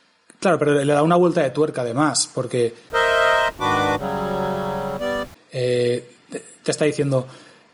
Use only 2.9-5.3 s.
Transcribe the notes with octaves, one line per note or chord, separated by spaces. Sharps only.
A#4 C5 D#5 E5
G#2 D#3 D4 F#4 B4 D6
C#3 F#3 G3
G3 B3 D5